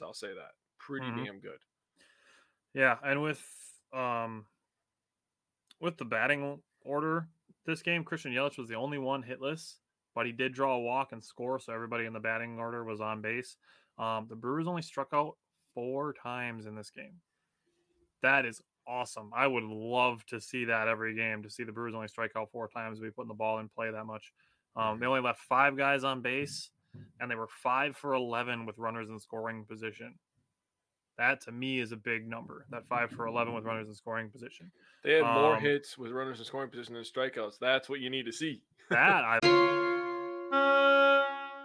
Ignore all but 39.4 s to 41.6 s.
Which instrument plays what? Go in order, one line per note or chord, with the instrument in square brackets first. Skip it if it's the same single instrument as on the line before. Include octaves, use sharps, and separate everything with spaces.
[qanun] F4 C#5 C6
[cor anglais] C#4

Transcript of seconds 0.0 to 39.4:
I'll say that pretty Mhm. damn good. Yeah, and with um with the batting order this game, Christian Yelich was the only one hitless, but he did draw a walk and score, so everybody in the batting order was on base. Um, the Brewers only struck out four times in this game. That is awesome. I would love to see that every game to see the Brewers only strike out four times, be putting the ball in play that much. Um, they only left five guys on base, and they were five for eleven with runners in scoring position. That to me is a big number. That five for eleven with runners in scoring position. They had more Um, hits with runners in scoring position than strikeouts. That's what you need to see. That I